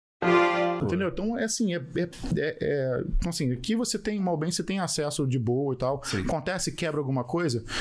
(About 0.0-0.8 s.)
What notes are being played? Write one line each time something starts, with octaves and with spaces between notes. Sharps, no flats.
F3 F4 G4 D5